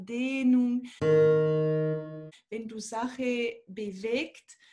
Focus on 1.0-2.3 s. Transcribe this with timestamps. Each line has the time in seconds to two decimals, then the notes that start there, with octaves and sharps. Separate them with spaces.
1.01 D#3